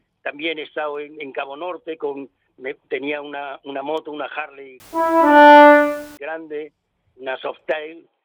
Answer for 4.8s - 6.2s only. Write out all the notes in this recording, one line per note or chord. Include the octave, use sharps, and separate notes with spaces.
E4
D4